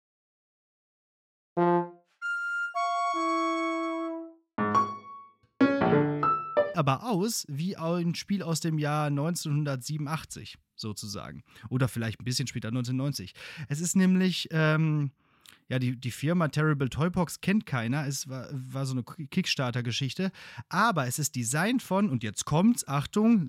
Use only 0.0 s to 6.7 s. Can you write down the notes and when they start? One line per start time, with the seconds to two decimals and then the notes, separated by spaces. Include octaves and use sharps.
1.57 F3
2.22 F6
2.75 F5 C#6
3.14 E4
4.58 G#2
4.75 C#6
5.61 C#4
5.81 A#1
5.92 D3
6.23 E6
6.57 D5